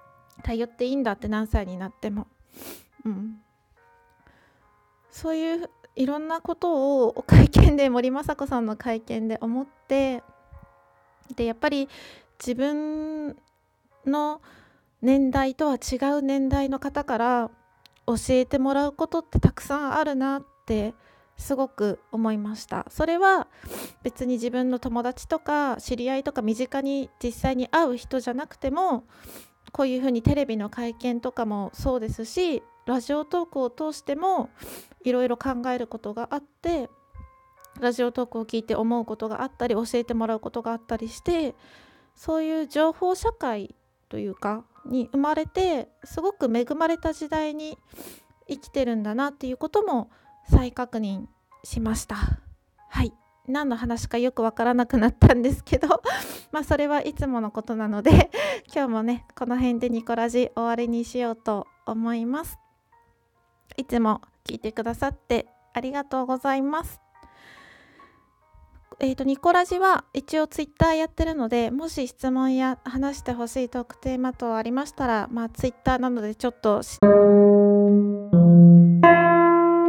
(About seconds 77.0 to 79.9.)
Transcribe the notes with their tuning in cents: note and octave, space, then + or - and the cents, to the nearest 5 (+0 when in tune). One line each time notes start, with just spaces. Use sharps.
G#3 -30
F3 -30
F4 -45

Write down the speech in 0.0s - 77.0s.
頼っていいんだって何歳になっても。うん。そういういろんなことを会見で森雅子さんの会見で思ってでやっぱり自分の年代とは違う年代の方から教えてもらうことってたくさんあるなってすごく思いました。それは別に自分の友達とか知り合いとか身近に実際に会う人じゃなくてもこういうふうにテレビの会見とかもそうですしラジオトークを通してもいろいろ考えることがあってラジオトークを聞いて思うことがあったり教えてもらうことがあったりしてそういう情報社会というかに生まれてすごく恵まれた時代に生きてるんだなっていうことも再確認しました。はい。何の話かよくわからなくなったんですけどまあそれはいつものことなので今日もねこの辺でニコラジ終わりにしようと思います。いつも聞いてくださってありがとうございます。えーと、ニコラジは一応ツイッターやってるのでもし質問や話してほしいトークテーマ等ありましたら、まあ、ツイッターなのでちょっと